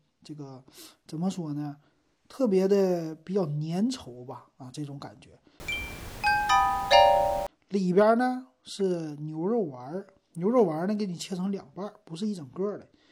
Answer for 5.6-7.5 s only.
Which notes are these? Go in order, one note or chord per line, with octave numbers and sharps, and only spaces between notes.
D7 G7
G#5 G6
G5 B5 D#6 A6
C#5 D5 F5 G5 A#5